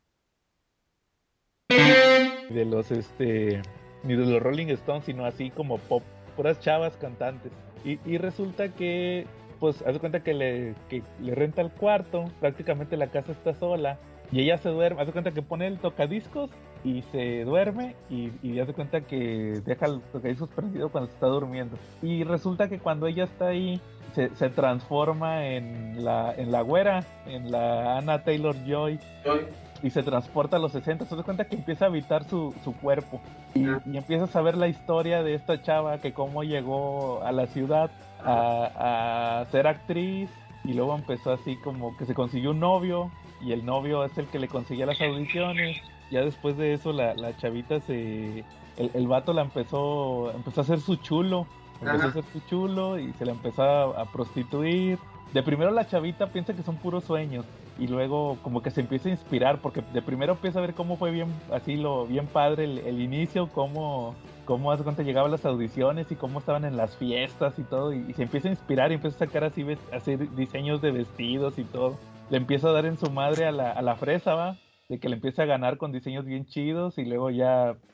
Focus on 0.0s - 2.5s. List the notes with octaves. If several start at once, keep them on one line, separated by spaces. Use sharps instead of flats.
B3
D3
C4